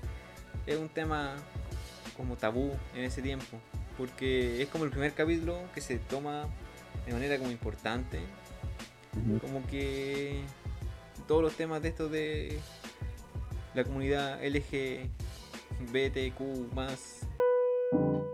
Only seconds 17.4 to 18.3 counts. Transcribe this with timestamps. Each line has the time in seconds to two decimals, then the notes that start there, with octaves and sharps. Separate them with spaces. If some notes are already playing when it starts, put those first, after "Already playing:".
Already playing: B4
17.92 F2 D3 G3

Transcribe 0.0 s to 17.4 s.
Es un tema como tabú en ese tiempo. Porque es como el primer capítulo que se toma de manera como importante. Como que. Todos los temas de estos de. La comunidad LGBTQ más.